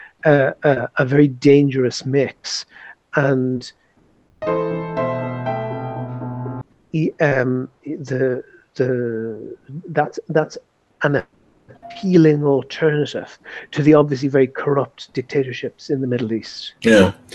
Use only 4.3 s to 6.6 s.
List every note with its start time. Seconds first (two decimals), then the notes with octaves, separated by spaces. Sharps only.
4.42 D#5
4.46 E3 A4 C5
4.71 E3
4.97 B2 C5 E5
5.21 B2
5.46 A3 E5 G5
5.71 C3
5.96 B2
6.21 B2
6.45 C3